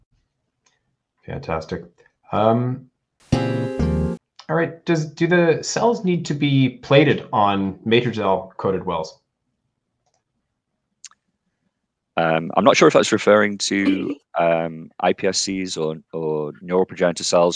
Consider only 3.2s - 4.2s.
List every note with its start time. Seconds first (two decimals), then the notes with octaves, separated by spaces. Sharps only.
3.32 A#2 C#3 E3 C4 G4 G#4
3.79 D#2 F3 G3 G#3 A#3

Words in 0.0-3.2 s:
Fantastic. Um,